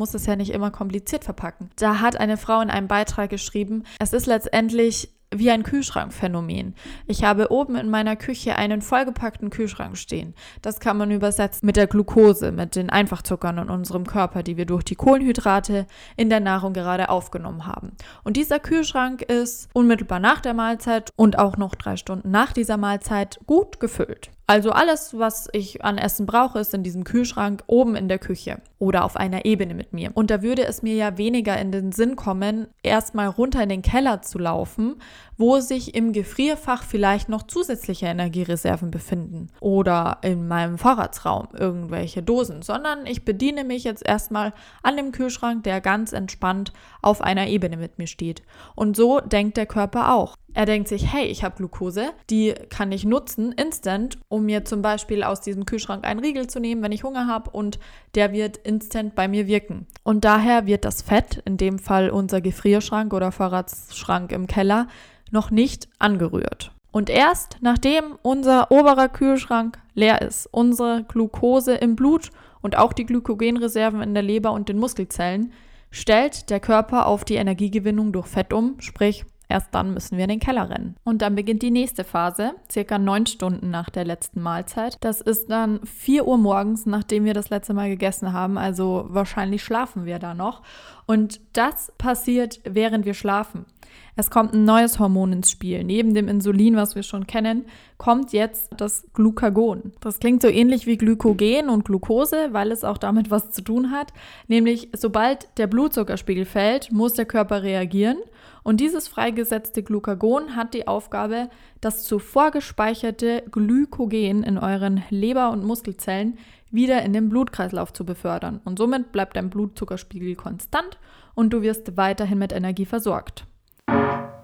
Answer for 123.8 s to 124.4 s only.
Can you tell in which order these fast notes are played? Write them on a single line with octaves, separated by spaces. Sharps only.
A#2 F#2 C#3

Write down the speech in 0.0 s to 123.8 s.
muss es ja nicht immer kompliziert verpacken. Da hat eine Frau in einem Beitrag geschrieben, es ist letztendlich wie ein Kühlschrankphänomen. Ich habe oben in meiner Küche einen vollgepackten Kühlschrank stehen. Das kann man übersetzen mit der Glucose, mit den Einfachzuckern in unserem Körper, die wir durch die Kohlenhydrate in der Nahrung gerade aufgenommen haben. Und dieser Kühlschrank ist unmittelbar nach der Mahlzeit und auch noch drei Stunden nach dieser Mahlzeit gut gefüllt. Also alles, was ich an Essen brauche, ist in diesem Kühlschrank oben in der Küche oder auf einer Ebene mit mir. Und da würde es mir ja weniger in den Sinn kommen, erstmal runter in den Keller zu laufen, wo sich im Gefrierfach vielleicht noch zusätzliche Energiereserven befinden oder in meinem Vorratsraum irgendwelche Dosen, sondern ich bediene mich jetzt erstmal an dem Kühlschrank, der ganz entspannt auf einer Ebene mit mir steht. Und so denkt der Körper auch. Er denkt sich, hey, ich habe Glucose, die kann ich nutzen, instant, um mir zum Beispiel aus diesem Kühlschrank einen Riegel zu nehmen, wenn ich Hunger habe und der wird instant bei mir wirken. Und daher wird das Fett, in dem Fall unser Gefrierschrank oder Vorratsschrank im Keller, noch nicht angerührt. Und erst nachdem unser oberer Kühlschrank leer ist, unsere Glucose im Blut und auch die Glykogenreserven in der Leber und den Muskelzellen, stellt der Körper auf die Energiegewinnung durch Fett um, sprich Erst dann müssen wir in den Keller rennen. Und dann beginnt die nächste Phase, circa neun Stunden nach der letzten Mahlzeit. Das ist dann 4 Uhr morgens, nachdem wir das letzte Mal gegessen haben. Also wahrscheinlich schlafen wir da noch. Und das passiert, während wir schlafen. Es kommt ein neues Hormon ins Spiel. Neben dem Insulin, was wir schon kennen, kommt jetzt das Glucagon. Das klingt so ähnlich wie Glykogen und Glucose, weil es auch damit was zu tun hat. Nämlich, sobald der Blutzuckerspiegel fällt, muss der Körper reagieren. Und dieses freigesetzte Glucagon hat die Aufgabe, das zuvor gespeicherte Glykogen in euren Leber- und Muskelzellen wieder in den Blutkreislauf zu befördern. Und somit bleibt dein Blutzuckerspiegel konstant und du wirst weiterhin mit Energie versorgt.